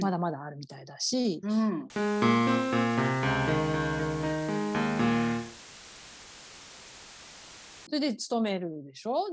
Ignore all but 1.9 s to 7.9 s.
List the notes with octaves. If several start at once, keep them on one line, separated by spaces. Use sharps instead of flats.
G#3
A#2
C4
A#2
C3
C#2
D#3
C#2
D#3
D#4
G#3
D#2
A#2